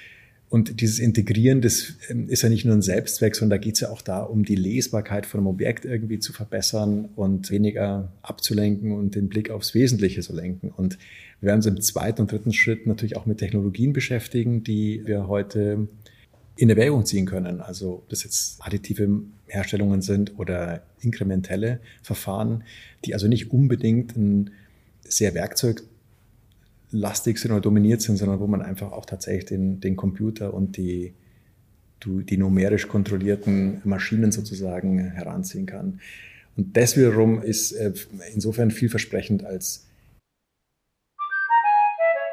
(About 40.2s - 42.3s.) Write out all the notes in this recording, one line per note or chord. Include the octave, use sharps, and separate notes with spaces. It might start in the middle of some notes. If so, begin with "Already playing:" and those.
D6
G6
A#5
G#5
E5
C#5